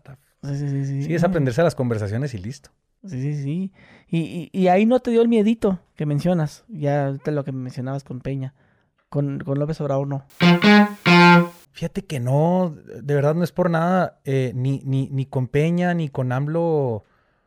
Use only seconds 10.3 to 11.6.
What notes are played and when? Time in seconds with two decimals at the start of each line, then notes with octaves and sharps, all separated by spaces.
10.42 F3
10.64 G#3
11.07 F3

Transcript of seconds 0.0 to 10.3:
está- Sí, sí, sí. sí. Sí, es aprenderse a las conversaciones y listo. Sí, sí, sí. Y, y, y ahí no te dio el miedito que mencionas. Ya ahorita lo que mencionabas con Peña. Con, con López Obrador no.